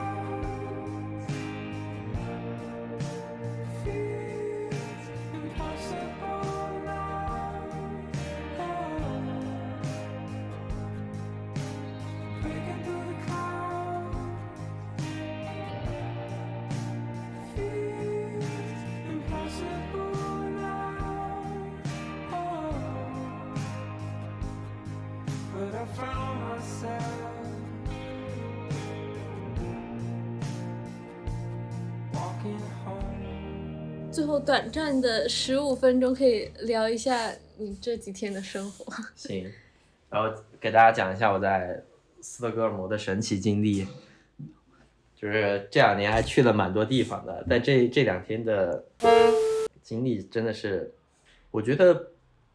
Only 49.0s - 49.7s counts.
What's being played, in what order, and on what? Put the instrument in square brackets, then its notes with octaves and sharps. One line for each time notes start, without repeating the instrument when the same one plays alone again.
[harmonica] A#3 [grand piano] A4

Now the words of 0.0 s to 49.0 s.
短暂的十五分钟，可以聊一下你这几天的生活。行，然后给大家讲一下我在斯德哥尔摩的神奇经历，就是这两年还去了蛮多地方的，但这这两天的